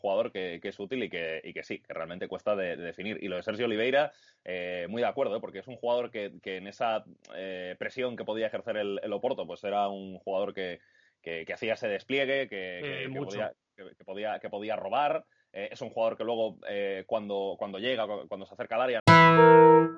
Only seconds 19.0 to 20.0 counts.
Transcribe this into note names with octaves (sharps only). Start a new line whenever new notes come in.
E3 B5
A#4